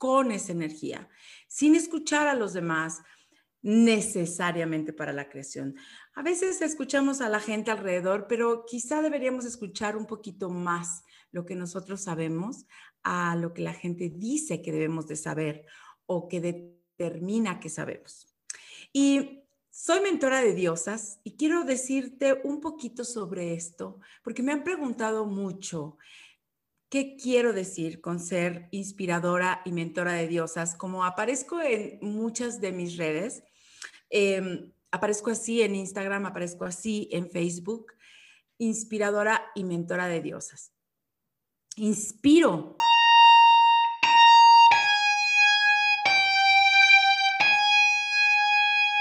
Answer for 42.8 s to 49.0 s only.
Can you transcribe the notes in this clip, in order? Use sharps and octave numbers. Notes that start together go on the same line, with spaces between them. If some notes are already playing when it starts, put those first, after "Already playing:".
Already playing: A#5
A#5
G#5
G5
G#5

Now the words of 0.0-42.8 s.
con esa energía, sin escuchar a los demás, necesariamente para la creación. A veces escuchamos a la gente alrededor, pero quizá deberíamos escuchar un poquito más lo que nosotros sabemos a lo que la gente dice que debemos de saber o que determina que sabemos. Y soy mentora de diosas y quiero decirte un poquito sobre esto, porque me han preguntado mucho qué quiero decir con ser inspiradora y mentora de diosas. Como aparezco en muchas de mis redes, Em, aparezco así en Instagram, aparezco así en Facebook, inspiradora y mentora de diosas. Inspiro